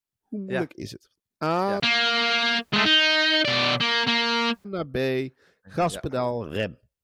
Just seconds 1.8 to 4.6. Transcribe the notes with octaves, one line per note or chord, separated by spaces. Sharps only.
A#3
G#3 A3
D#4
B2 D5
A#3
A#3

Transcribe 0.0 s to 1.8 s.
Hoe moeilijk is het? A Ja.